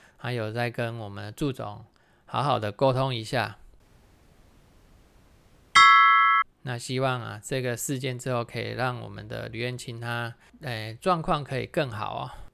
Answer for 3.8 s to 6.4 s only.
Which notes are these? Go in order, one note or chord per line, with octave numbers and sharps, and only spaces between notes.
C#6 E6 G#6 B6 C7 G7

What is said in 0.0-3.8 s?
还有在跟我们祝总好好的沟通一下。